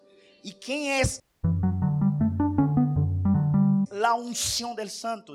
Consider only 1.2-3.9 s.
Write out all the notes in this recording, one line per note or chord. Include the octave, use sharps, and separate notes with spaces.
F#2 E3
F#3
D3 F#3
G3
F#2 A3
D4
D3 C#4
B3
F#2 D3
G3
D3 F#3
G3